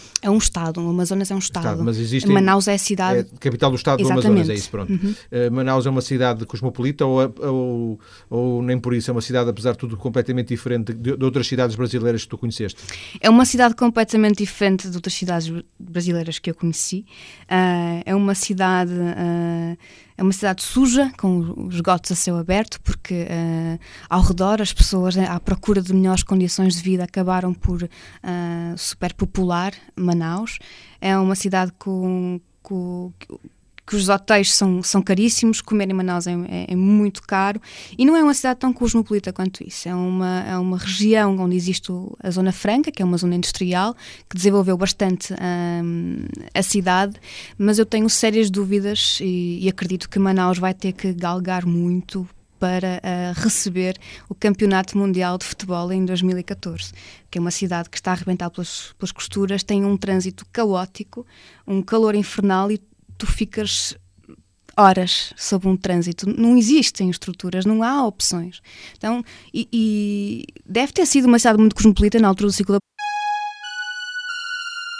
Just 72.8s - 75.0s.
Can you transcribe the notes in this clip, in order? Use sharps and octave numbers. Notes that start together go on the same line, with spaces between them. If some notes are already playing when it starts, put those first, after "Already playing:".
G#5
F#6
F#6
F6
F6